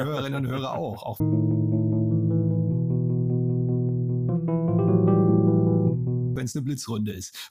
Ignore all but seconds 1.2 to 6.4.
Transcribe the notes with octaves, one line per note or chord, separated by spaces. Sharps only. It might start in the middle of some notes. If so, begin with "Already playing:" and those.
Already playing: A2 D#3 D#4
A2
A2
A2
A2
E3
E3
E3
B2
B2
B2
B2
B2
B2
B2
B2
E3 F3 F4
E3 E4
A2 F3 F4
G4
A2 F#3 F#4
E3 G3 G4
A2
E3
E3
B2
B2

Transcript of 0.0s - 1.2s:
Hörerinnen und Hörer auch, auch